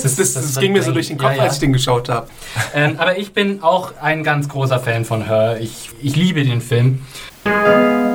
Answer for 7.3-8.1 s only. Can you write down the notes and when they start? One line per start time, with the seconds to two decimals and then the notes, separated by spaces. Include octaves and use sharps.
7.46 G#3 G#4
7.65 B3 F5